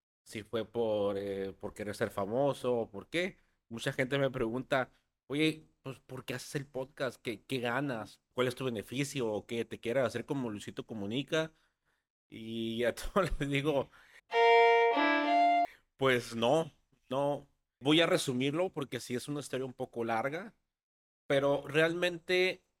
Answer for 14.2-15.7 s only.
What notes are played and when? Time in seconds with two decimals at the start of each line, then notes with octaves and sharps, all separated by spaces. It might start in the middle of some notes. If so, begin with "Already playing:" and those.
14.32 A#4 F5
14.93 D4 E4
15.26 F5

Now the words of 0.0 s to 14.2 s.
si fue por, eh, por querer ser famoso, ¿por qué? Mucha gente me pregunta, oye, pues, ¿por qué haces el podcast? ¿Qué, qué ganas? ¿Cuál es tu beneficio? ¿O qué te quieras hacer como Luisito Comunica? Y a todos les digo,